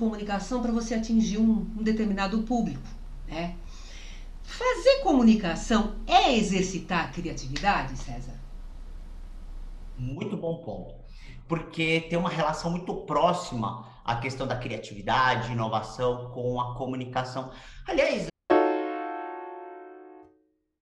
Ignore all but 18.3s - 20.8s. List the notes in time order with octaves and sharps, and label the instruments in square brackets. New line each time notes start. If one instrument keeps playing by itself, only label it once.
[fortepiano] D#4 F4 F#4 A4 C#5